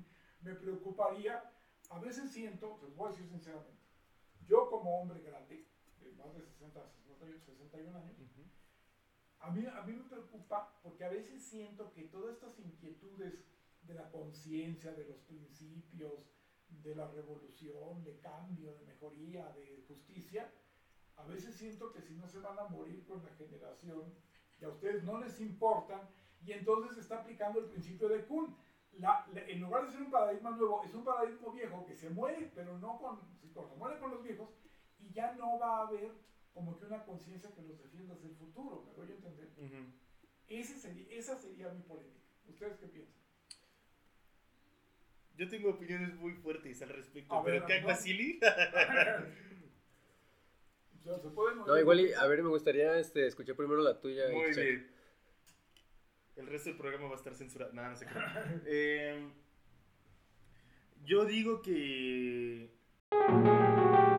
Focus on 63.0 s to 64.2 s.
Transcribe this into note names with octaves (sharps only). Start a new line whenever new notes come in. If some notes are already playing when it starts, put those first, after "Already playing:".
G#4
G4
A#2 F#3 A3 F#4
G#4
G4
F#4
G4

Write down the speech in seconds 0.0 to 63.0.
Me preocuparía, a veces siento, les voy a decir sinceramente, yo como hombre grande, de más de 60, 61 años, a, mí, a mí me preocupa porque a veces siento que todas estas inquietudes de la conciencia, de los principios, de la revolución, de cambio, de mejoría, de justicia, a veces siento que si no se van a morir con la generación y a ustedes no les importan, y entonces se está aplicando el principio de Kuhn. La, en lugar de ser un paradigma nuevo, es un paradigma viejo que se muere, pero no con, se muere con los viejos, y ya no va a haber como que una conciencia que los defienda hacia el futuro, ¿me voy a entender? Ese sería, esa sería mi política. ¿Ustedes qué piensan? Yo tengo opiniones muy fuertes al respecto, pero ¿qué hago así? no, igual, a ver, me gustaría este, escuchar primero la tuya. Muy bien. El resto del programa va a estar censurado. Nada, no sé eh, yo digo que